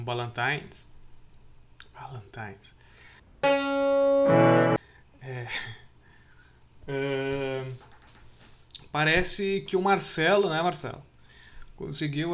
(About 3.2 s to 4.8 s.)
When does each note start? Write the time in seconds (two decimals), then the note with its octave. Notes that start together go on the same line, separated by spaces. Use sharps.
3.43 C#4
4.27 B2 D3 E3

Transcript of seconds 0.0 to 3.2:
Ballantines, Ballantines,